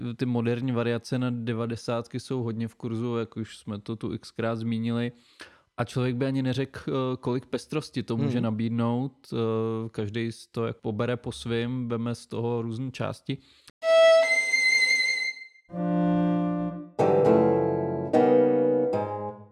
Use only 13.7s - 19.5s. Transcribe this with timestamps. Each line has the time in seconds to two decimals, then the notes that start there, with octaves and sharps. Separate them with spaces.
13.84 E5
14.27 C7
15.73 F3 D4
16.99 G#2 D3 E3 F#3 G3
17.25 F#2 C#3 F3 A3 E4
18.13 C#3 G3 A#3 B3 C#4 D#4
18.93 G#2 G#3